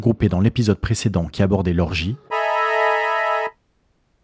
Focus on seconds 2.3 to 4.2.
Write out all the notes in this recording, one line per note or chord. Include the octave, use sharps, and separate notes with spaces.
A4 D#5 E5 G#5 A#5 B5